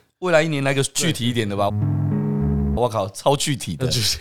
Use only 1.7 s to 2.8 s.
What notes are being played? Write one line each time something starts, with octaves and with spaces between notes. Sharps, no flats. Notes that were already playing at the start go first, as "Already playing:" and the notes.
Already playing: G#2
D3
G#3
D2